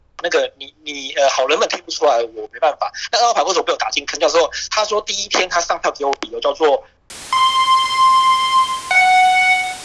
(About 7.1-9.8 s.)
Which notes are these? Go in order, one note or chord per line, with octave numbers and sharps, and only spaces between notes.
C6
C6
F#5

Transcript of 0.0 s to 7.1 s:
那个你你呃好人们听不出来，我没办法。那二号牌为什么被我打进坑？叫做他说第一天他上票给我理由叫做